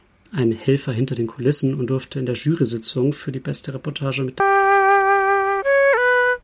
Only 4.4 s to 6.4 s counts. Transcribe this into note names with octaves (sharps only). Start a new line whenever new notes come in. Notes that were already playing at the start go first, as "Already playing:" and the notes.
Already playing: G4
C#5
A4
B4